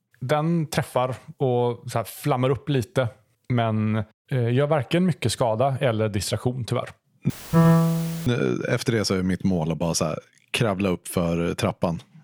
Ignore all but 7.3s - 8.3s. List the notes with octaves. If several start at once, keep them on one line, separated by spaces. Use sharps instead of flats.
E3